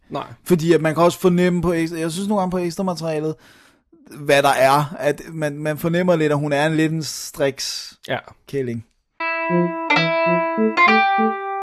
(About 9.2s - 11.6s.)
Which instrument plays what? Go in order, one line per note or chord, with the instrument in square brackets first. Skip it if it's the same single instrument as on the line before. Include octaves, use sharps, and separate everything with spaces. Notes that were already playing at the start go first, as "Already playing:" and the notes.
Already playing: [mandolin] E4
[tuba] F3
[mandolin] D4
[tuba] E3 [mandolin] E4
[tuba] F3
A3
[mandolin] F4
[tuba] A3 [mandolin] G4
[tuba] A3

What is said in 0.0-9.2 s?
Nej. Fordi at man kan også fornemme på ekstra, jeg synes nogle gange på ekstra materialet, hvad der er, at man, man fornemmer lidt, at hun er en lidt en striks Ja. kælling,